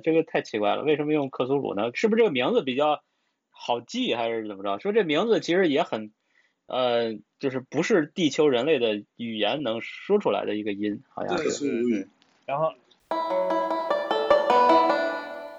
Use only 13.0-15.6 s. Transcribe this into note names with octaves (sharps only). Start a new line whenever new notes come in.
E4
F#3
E4
E4
D5
A4
D5
B3
E4
D4